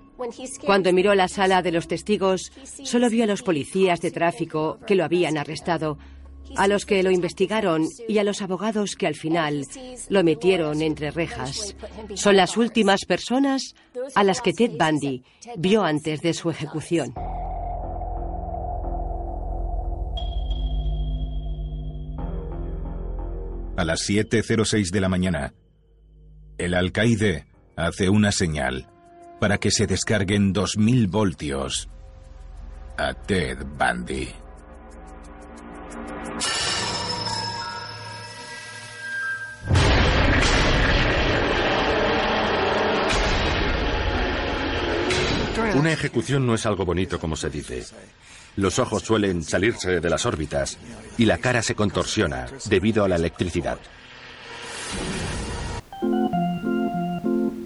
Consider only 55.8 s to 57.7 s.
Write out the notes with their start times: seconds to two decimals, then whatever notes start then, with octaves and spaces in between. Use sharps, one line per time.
55.92 G5
56.02 A3 C4 F4
56.13 F#5
56.33 F3 F5
56.63 A3 C4 F4
56.94 F3
57.24 A3 C4 F4